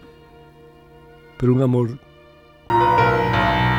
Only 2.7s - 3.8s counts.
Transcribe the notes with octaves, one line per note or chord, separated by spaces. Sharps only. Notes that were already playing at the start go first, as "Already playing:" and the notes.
Already playing: B1 A#2 A#5
B4
B1 A#4
B1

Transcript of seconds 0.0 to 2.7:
Pero un amor